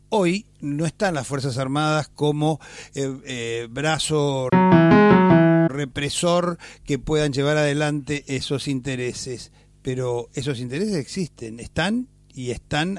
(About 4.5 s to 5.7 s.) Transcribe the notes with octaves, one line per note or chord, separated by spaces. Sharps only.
F#3
E3
G#3
F#3
E3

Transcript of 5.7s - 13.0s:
represor que puedan llevar adelante esos intereses, pero esos intereses existen, están y están